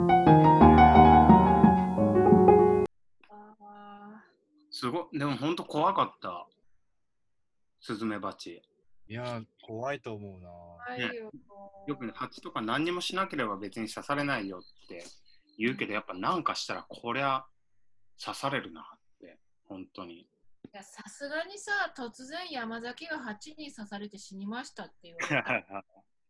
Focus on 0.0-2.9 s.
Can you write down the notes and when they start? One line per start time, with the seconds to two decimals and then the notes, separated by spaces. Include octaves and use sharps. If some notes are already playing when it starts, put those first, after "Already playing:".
Already playing: F3
0.09 F#5
0.27 D#3 G#5
0.44 A#5
0.61 D#2 G#5
0.78 F#5
0.95 D#2 F#5
1.05 G#5
1.12 F#5
1.29 F#3 A#5
1.46 G#5
1.63 F#3 G#5
1.98 G#2 C#5
2.15 F#4
2.26 G#4
2.32 F#3
2.37 F#4
2.48 G#4
2.59 F#4